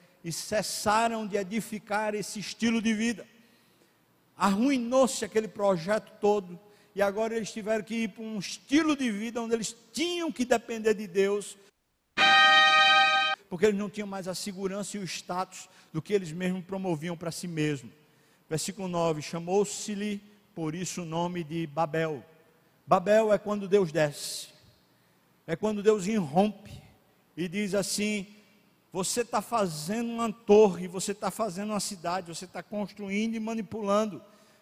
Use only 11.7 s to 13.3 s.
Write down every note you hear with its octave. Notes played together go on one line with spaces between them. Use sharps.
D#5 G5